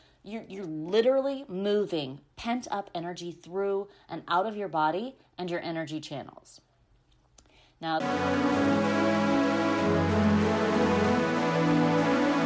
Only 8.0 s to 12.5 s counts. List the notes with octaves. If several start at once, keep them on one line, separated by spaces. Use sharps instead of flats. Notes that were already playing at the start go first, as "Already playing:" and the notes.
Already playing: F#2 D3 B3 C#4
G#2 E3 C#4
E4
F#2 E3 G#3
A3
A3
B3
A2 E3 B3
D4
D4
C#4